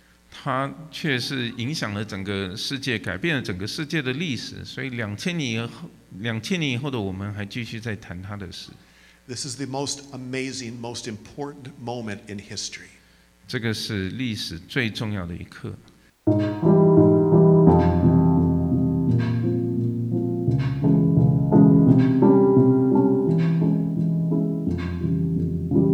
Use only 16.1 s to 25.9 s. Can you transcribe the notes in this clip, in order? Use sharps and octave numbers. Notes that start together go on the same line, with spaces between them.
G#2
E3 G3
G#2
E3 G3
F2
C3 E3 G3
F2
C3 E3 G3
A#2
F3 C4 F4
A#2
F3 C4 F4
C#2
C#3 E3 G#3 C#4
C#2
C#3 E3 G#3 C#4
C3
G3 C#4
C3
G3 C#4
E3
G#3 C#4 E4 G#4
E3
G#3 C#4 E4 G#4
F2
C#3 E3 G3
F2
C#3 E3 G3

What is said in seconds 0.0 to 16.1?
他却是影响了整个世界，改变了整个世界的历史。所以两千年以后，两千年以后的我们还继续在谈他的事。This is the most amazing, most important moment in history. 这个是历史最重要的一刻。